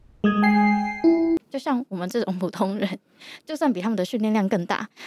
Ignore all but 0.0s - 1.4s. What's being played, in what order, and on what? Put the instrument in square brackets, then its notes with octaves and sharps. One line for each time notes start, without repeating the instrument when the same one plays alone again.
[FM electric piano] G#3 D#6 G#6
G5 G#5 C7
E4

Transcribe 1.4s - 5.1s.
就像我们这种普通人，就算比他们的训练量更大，